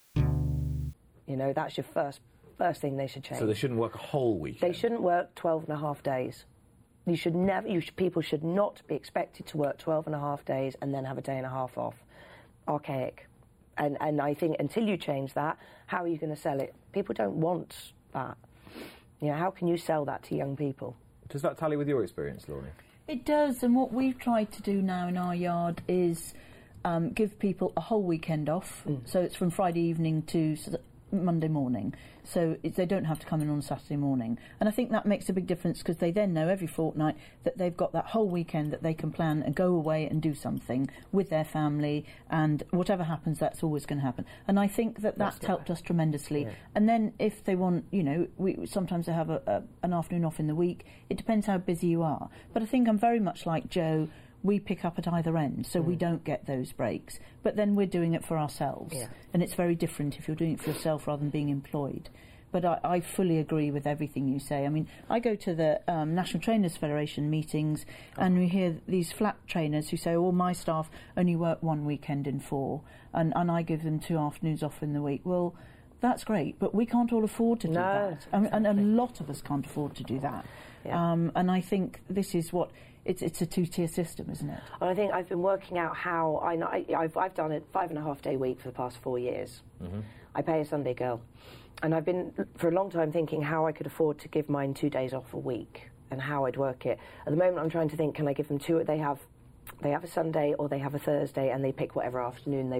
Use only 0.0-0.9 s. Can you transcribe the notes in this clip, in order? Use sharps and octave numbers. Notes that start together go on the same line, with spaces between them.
D2 B2 D3